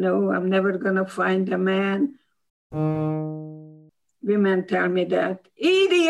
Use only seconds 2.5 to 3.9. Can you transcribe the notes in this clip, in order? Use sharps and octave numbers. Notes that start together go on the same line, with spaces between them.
D#3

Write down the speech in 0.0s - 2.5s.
know, I'm never going to find a man.